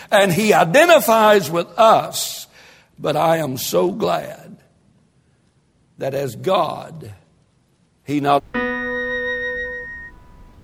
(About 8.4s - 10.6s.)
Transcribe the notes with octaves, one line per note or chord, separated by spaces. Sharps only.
B3 B4 A#6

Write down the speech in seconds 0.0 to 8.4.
and He identifies with us. But I am so glad that as God, he not